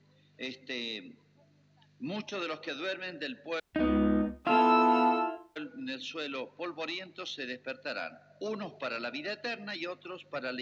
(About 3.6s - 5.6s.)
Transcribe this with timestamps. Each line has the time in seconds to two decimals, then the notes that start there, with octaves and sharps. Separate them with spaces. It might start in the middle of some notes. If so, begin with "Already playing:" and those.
3.76 C#2 B3 D#4
4.47 B3 E4 F4 A4 F5 E6